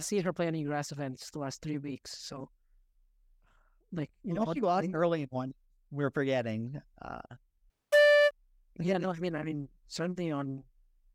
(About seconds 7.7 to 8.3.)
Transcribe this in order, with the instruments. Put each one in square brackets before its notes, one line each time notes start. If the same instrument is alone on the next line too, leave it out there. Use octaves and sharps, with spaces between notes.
[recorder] D5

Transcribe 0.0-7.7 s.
I haven't seen her play any grass events the last three weeks, so like you You know, she lost early in one. We're forgetting. Uh,